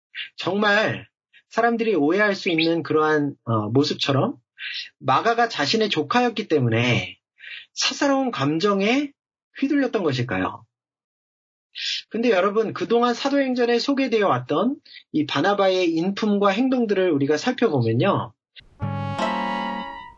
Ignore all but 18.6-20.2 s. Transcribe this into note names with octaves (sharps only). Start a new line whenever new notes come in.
G#2 D3 G3 C#4
F3 G3 A#3 E5 A#5 B5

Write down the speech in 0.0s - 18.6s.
정말 사람들이 오해할 수 있는 그러한 어, 모습처럼 마가가 자신의 조카였기 때문에 사사로운 감정에 휘둘렸던 것일까요? 근데 여러분, 그동안 사도행전에 소개되어 왔던 이 바나바의 인품과 행동들을 우리가 살펴보면요.